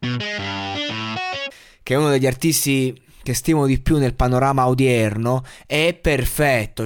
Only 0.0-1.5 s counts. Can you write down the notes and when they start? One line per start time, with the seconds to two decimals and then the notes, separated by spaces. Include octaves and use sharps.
0.03 B2
0.20 G#3
0.39 G2
0.75 D4
0.90 A2
1.16 F#4
1.32 C#4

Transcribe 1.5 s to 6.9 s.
che è uno degli artisti che stimo di più nel panorama odierno, è perfetto.